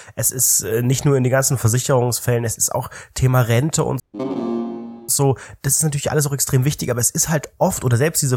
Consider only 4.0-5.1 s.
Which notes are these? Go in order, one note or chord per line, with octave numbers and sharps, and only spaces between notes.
G#2
C3
C#3
F#2
A#2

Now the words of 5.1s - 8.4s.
so. Das ist natürlich alles auch extrem wichtig, aber es ist halt oft oder selbst diese